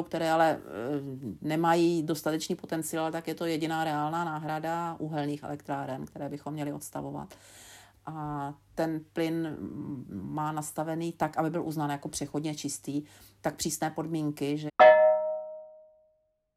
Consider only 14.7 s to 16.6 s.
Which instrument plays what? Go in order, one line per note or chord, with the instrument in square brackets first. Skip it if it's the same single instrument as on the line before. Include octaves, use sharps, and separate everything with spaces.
[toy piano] D#5 F#5 A#5 E6